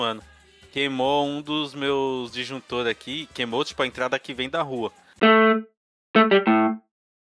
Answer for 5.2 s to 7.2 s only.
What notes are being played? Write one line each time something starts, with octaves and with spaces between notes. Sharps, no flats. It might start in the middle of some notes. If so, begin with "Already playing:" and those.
A3
A3
G3
A2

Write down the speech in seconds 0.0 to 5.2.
ano. Queimou um dos meus disjuntores aqui, queimou tipo a entrada que vem da rua.